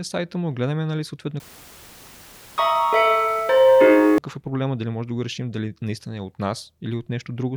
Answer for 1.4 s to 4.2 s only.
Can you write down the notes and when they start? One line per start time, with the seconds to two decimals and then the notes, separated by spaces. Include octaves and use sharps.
2.58 E5 A#5 C#6 D#6
2.93 A4 E5 C#7
3.49 C5 A#5 A6
3.80 D#4 F#4 G#4 A6